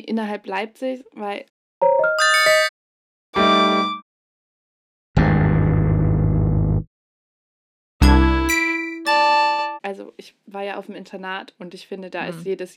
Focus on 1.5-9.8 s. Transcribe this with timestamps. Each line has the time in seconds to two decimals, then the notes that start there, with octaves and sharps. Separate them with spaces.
1.82 C5 C#5 A#5
1.99 D#5 F6
2.19 D#6 G6 A6
2.34 C#7
2.46 D#5 B6 C#7
3.36 G3 A3 D#4 D6
5.16 G#1 E2 G2
8.01 C2 D4 E4 G#6
8.49 B6 D7
9.07 D5 A5 A6